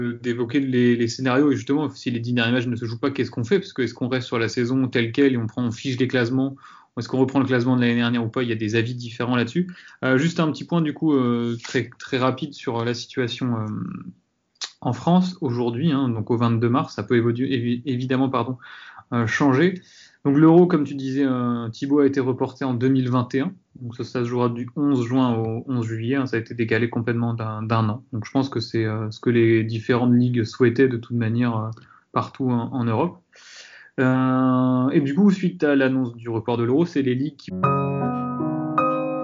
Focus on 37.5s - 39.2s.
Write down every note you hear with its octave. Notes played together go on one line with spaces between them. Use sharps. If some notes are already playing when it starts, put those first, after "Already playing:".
Already playing: F#2
C#3 D#6
B3
D#3
C4 D#6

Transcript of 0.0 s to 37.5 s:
d'évoquer les, les, scénarios, et justement, si les dix derniers matchs ne se jouent pas, qu'est-ce qu'on fait? Parce que est-ce qu'on reste sur la saison telle quelle et on prend, on fiche les classements? Est-ce qu'on reprend le classement de l'année dernière ou pas? Il y a des avis différents là-dessus. Euh, juste un petit point du coup euh, très très rapide sur la situation euh, en France aujourd'hui, hein, donc au 22 mars, ça peut évoluer, évidemment pardon euh, changer. Donc l'euro, comme tu disais, euh, Thibaut a été reporté en 2021. Donc ça, ça se jouera du 11 juin au 11 juillet. Hein, ça a été décalé complètement d'un an. Donc je pense que c'est euh, ce que les différentes ligues souhaitaient de toute manière euh, partout en, Europe. Euh, et du coup, suite à l'annonce du report de l'euro, c'est les ligues qui